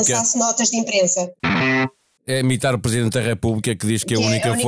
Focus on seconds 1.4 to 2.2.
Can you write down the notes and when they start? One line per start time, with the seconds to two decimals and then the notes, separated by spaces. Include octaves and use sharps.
1.44 E2
1.50 G2
1.55 E2
1.61 C3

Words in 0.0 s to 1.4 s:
Lançasse notas de imprensa.